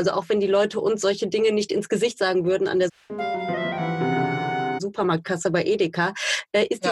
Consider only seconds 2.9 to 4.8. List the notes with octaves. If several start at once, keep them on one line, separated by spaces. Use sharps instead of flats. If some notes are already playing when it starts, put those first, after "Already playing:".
G#3
G3 F5
F#3 F5
F3
D#5
E5
F3
G5
E3 F#5
C3
C#3
D3